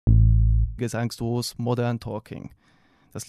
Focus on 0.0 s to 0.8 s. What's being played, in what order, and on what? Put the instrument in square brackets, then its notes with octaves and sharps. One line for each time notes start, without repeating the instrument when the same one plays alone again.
[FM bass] A1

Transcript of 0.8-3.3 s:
Gesangsduos Modern Talking. Das